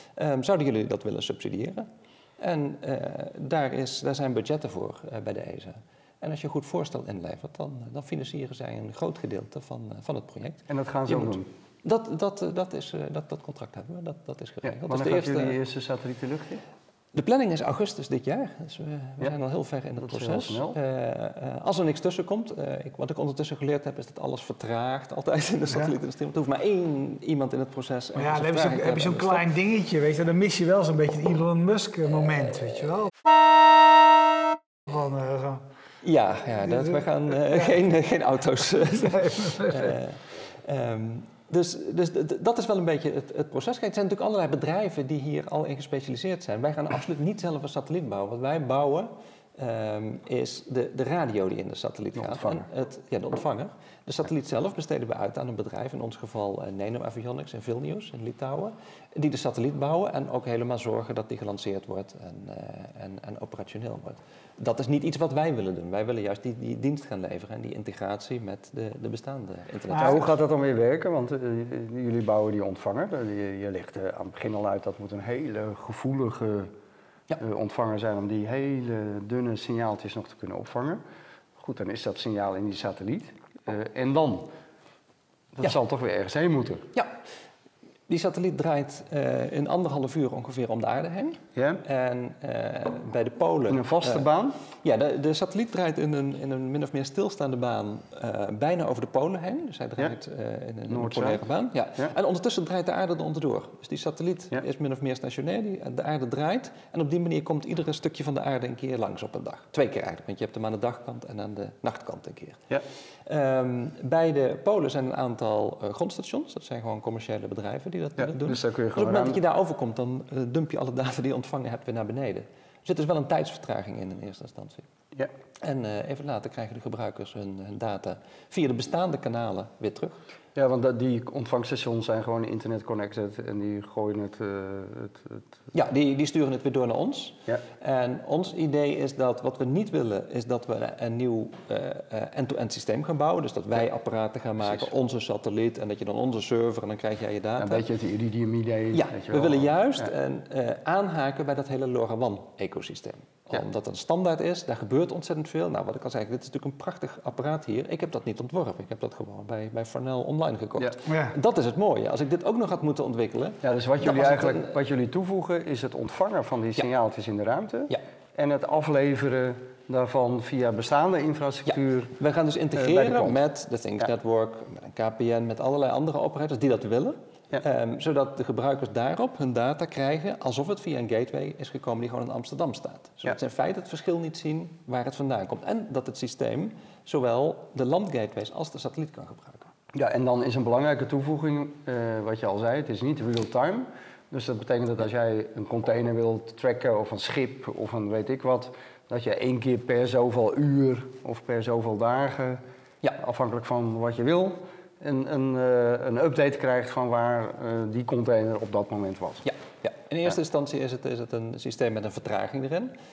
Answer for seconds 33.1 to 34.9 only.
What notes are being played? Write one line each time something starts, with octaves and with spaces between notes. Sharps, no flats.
D#4 E5 A#5